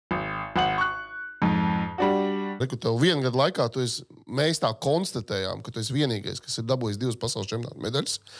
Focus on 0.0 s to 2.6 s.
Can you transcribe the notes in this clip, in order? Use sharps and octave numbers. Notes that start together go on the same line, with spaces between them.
G#1
G#1 F#5 F#7
C#6 F#6
F2 G#2
G3 D4 F#4